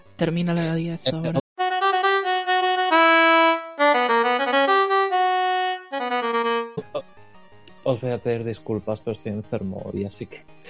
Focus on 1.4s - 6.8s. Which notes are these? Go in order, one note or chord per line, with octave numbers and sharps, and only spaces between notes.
F#4
F#4
G4
F#4
G4
F#4
F#4
F#4
F#4
E4
D4
B3
A#3
B3
C#4
B3
C#4
G4
G4
F#4
C#4
B3
B3
A#3
A#3
A#3